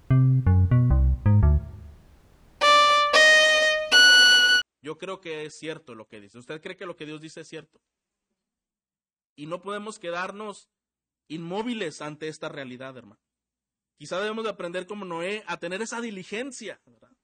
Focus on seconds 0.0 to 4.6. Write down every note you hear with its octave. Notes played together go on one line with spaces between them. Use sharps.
C3
F#2
B2
C2
G#2
D2
D5
D#5
F#6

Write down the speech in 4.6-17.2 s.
Yo creo que es cierto lo que dice. ¿Usted cree que lo que Dios dice es cierto? Y no podemos quedarnos inmóviles ante esta realidad, hermano. Quizá debemos de aprender como Noé a tener esa diligencia,